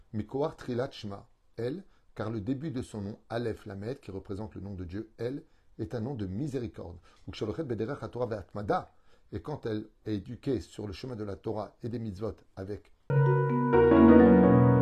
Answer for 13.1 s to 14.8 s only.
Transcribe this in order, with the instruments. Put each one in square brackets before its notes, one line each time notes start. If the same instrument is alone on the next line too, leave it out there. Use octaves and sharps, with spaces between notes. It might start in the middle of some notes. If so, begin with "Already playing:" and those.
Already playing: [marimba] C#3 [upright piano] A#4 B4
[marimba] F#4
B3
[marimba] E2 [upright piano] F#4 A#4
[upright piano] C#4 E4
[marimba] A#3
[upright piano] B3 D#4
[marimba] F#3
[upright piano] C#4
[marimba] B2 [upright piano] C#4